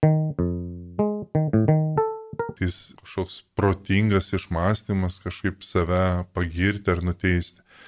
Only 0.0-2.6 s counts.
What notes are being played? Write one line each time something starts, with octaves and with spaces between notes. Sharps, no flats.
D#3
F2
G#3
D#3
A2
D#3
A4
A#4